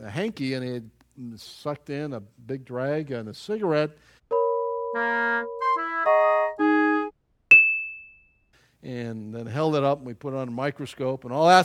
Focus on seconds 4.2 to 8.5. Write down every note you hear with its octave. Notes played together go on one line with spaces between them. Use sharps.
A#4 C#5 B5
A#3
C6
E4
G#4 D#5 F#5 A#5 C#6 D#6
D#4 G#4
E7